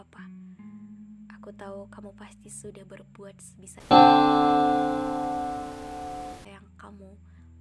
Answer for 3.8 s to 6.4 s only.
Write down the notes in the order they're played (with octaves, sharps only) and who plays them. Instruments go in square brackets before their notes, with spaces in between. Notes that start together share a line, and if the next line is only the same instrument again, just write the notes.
[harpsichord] D3 C4 D4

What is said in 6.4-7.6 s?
yang kamu